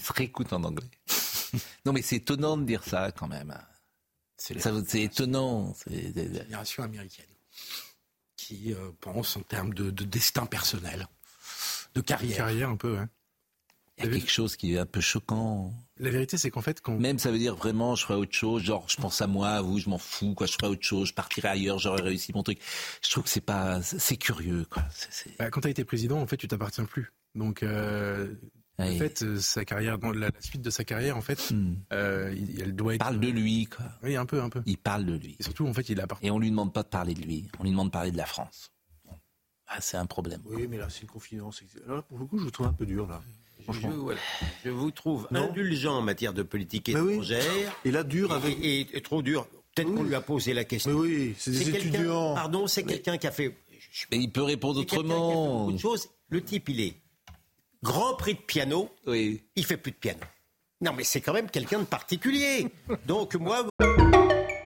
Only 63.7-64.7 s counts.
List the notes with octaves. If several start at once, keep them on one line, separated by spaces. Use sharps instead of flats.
C#2 A4 A#4 D#5 C#6 C7
G#1 E2 G#2 E4 A#5 F#6
F#4 G4 D#5 F5 G5 C#6
D5
C#7